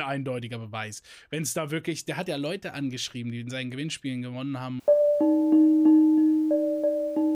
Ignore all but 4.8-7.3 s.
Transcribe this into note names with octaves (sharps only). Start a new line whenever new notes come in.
D5
D#4
D#4
D#4
D#4
D5
D5
D#4